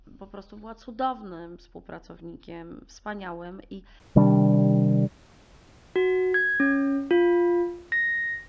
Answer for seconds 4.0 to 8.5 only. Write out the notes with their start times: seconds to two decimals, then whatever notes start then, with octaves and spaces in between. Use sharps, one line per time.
4.16 C3 D#3 G3 D4
5.96 F#4
6.34 G#6
6.60 C#4
7.11 F4
7.92 A#6